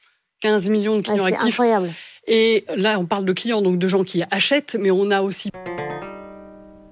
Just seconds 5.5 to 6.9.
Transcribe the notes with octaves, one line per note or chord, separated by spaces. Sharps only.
F#3
F3
D3
D#4
G3